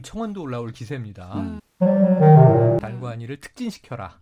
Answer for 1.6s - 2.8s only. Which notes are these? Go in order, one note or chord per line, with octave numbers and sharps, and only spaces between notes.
F#3
G3
F#3
D#3
C3
A2
A#2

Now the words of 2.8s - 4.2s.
달관이를 특진시켜라.